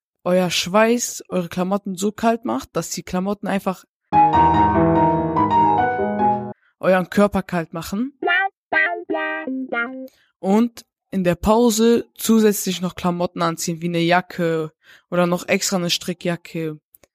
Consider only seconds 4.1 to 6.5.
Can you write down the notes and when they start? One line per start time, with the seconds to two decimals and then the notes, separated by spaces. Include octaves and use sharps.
4.12 D#3 G#5
4.33 E2 A#5
4.53 G#2 A#5
4.75 E3
4.95 D#3 A#5
5.16 A#3
5.36 G#2 B5
5.51 A#5
5.57 D#3
5.64 G#5
5.78 B3 F#5
5.98 G#3
6.19 B2 G#5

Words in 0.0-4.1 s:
euer Schweiß eure Klamotten so kalt macht, dass die Klamotten einfach